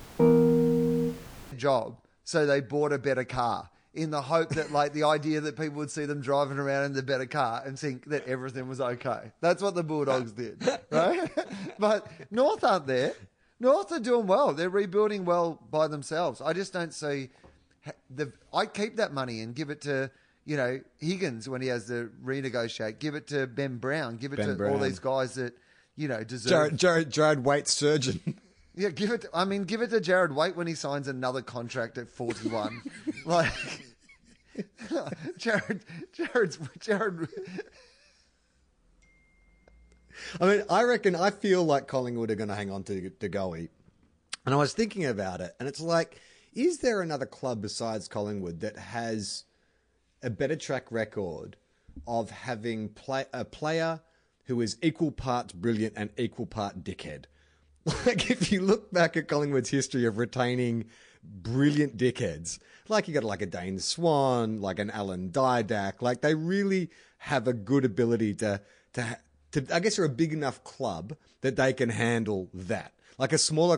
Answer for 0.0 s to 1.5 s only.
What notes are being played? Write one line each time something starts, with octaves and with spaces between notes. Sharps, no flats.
E3 B3 A#4